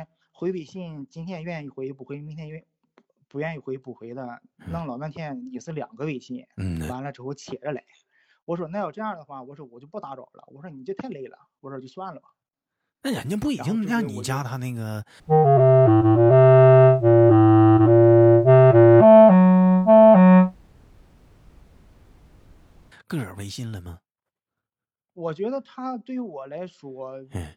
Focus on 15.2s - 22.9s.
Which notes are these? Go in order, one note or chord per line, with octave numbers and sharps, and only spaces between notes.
D#3
C#3
C3
A2
A2
A#2
C3
A#2
A2
A2
A#2
C3
A#2
A3
F#3
A3
F#3